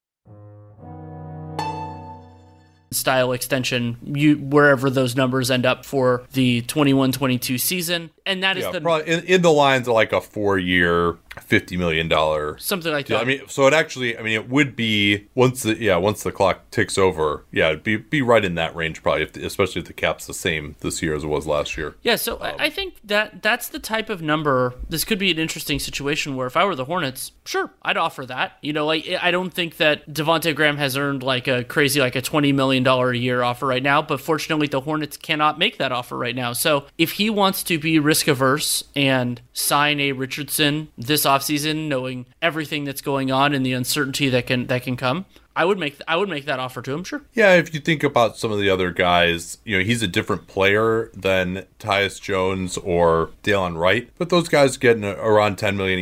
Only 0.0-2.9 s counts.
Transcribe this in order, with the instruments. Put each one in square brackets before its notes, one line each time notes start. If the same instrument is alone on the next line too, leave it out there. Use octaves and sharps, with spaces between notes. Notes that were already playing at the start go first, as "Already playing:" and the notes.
[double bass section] G#2
F#2 D#3 B3
[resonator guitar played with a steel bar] A5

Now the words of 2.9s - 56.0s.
style extension, you wherever those numbers end up for the 21-22 season, and that is yeah, the in, in the lines of like a four year fifty million dollar something like deal. that. I mean, so it actually, I mean, it would be once the yeah once the clock ticks over, yeah, it'd be be right in that range probably, if the, especially if the cap's the same this year as it was last year. Yeah, so I um, I think that that's the type of number. This could be an interesting situation where if I were the Hornets, sure, I'd offer that. You know, like I don't think that Devonte Graham has earned like a crazy like a twenty million dollar a year offer right now. But fortunately, the Hornets cannot make that offer right now. So if he wants to be risk averse and sign a Richardson this offseason, knowing everything that's going on and the uncertainty that can that can come. I would make I would make that offer to him, sure. Yeah, if you think about some of the other guys, you know, he's a different player than Tyus Jones or Delon Wright, but those guys getting around 10 million a